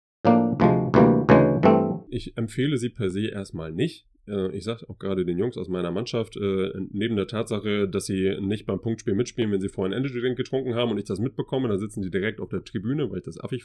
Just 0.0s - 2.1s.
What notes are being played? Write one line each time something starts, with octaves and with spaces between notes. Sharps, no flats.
A2 F3 A#3 D4
D2 C3 F3 G#3
D2 C3 E3 G3 A#3
D2 C#3 E3 G#3
G2 E3 A3 C4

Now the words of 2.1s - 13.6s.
ich empfehle sie per se erstmal nicht. Äh, ich sage auch gerade den Jungs aus meiner Mannschaft, äh, neben der Tatsache, dass sie nicht beim Punktspiel mitspielen, wenn sie vorhin Energy Drink getrunken haben und ich das mitbekomme, dann sitzen die direkt auf der Tribüne, weil ich das affig